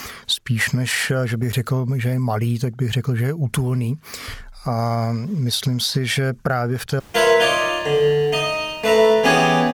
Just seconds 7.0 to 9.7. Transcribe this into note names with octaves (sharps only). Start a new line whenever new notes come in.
F4 A#4 B4 C#5 E5 B5
D#4 F4 C#5 D5
D3
D#4 D#5
A3 B4 E5 A#5
E3 B3 C#4 G4 G#4 C#5